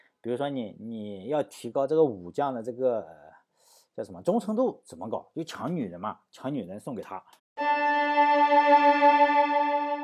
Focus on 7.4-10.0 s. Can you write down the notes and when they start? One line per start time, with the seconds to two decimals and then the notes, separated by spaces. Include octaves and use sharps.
7.58 D4 A5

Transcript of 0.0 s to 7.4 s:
比如说你你要提高这个武将的这个叫什么忠诚度怎么搞？就抢女人嘛，抢女人送给他，